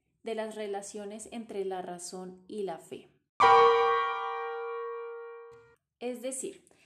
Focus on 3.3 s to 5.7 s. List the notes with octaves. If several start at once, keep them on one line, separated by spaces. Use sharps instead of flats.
A#4 G5 B5 C#6 D6